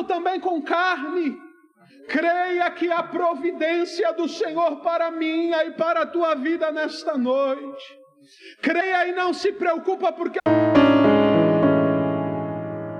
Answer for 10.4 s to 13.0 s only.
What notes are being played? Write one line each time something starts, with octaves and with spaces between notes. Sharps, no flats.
A2 D#4
C#4 D4
G#3
E3
A2 C#4